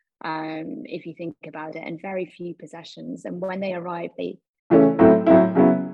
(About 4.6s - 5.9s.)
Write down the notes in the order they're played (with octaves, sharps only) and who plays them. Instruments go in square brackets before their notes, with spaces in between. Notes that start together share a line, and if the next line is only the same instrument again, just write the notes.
[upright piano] C#3 E3 A3 C#4
A2 F#3 A3 C4 E4
A2 F#3 A3 C4 E4
C#3 F#3 B3 E4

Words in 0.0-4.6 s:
um, if you think about it, and very few possessions. And when they arrived, they